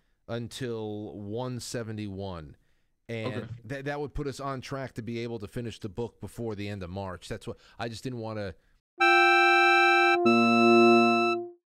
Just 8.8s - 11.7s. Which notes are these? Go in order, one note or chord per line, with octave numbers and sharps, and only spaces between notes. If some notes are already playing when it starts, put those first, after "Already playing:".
F4 G5 E6
A#2 E6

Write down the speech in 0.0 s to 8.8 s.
until one seventy one and okay. that that would put us on track to be able to finish the book before the end of March. That's what I just didn't want to